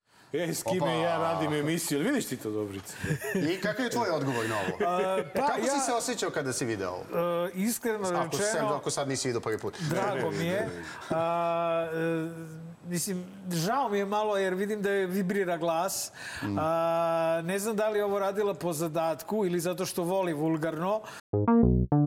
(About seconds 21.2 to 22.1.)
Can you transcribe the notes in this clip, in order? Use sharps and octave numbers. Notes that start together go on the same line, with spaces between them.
G#2
A#3
B1
D3